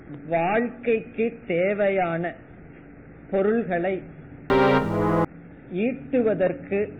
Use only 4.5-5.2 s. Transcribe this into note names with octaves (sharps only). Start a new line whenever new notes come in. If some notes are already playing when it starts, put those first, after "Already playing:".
Already playing: C#3 G3 C4 G4 A#4
G#2 E3 G#3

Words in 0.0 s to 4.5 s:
வாழ்க்கைக்கு தேவையான பொருள்களை